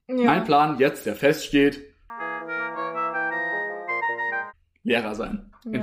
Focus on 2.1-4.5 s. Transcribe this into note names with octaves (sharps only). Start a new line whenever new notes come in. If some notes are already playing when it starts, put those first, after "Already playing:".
Already playing: A#3
E3 G#4
E3
A#4
A#3
E3 C#5
A#3 E5
E3 G5
F3 A#5
G#3
F3
A#2 C6
A#5
A#2
A#5
G#3
G5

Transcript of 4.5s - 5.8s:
Lehrer sein in Ja.